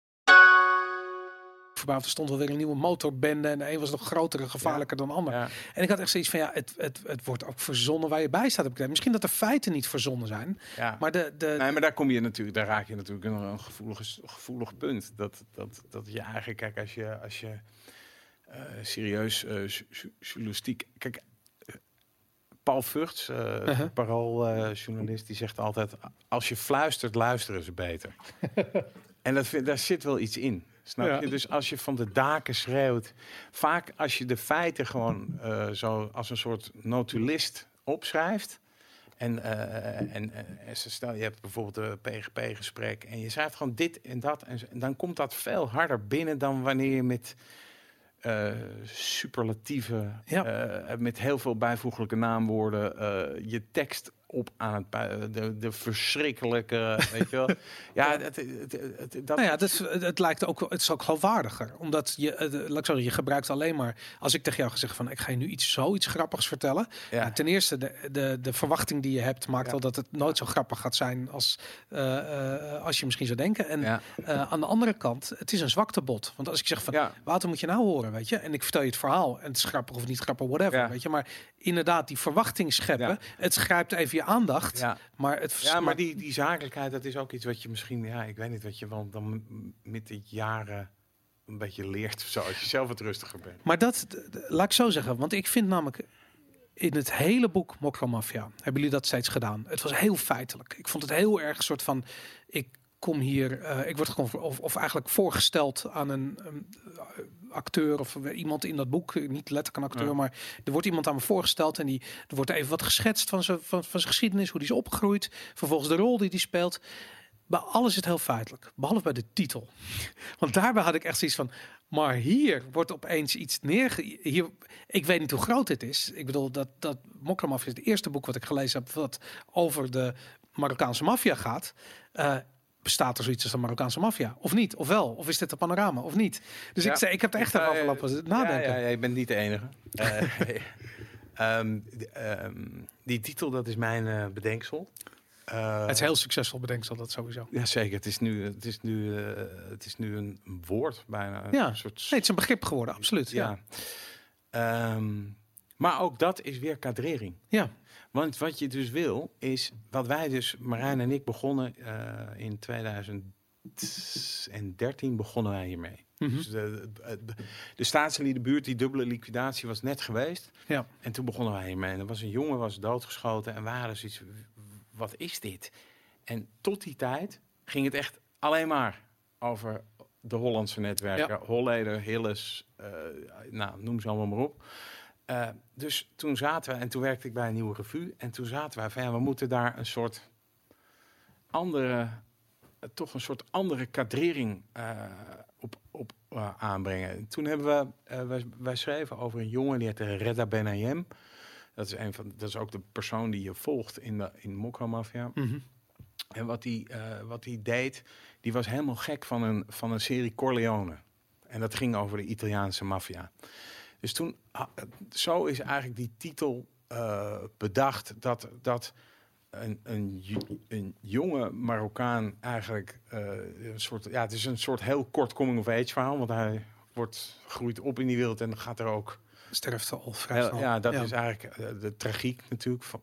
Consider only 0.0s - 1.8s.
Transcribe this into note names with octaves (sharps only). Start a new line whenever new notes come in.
F#4 C#5 F#5 D#6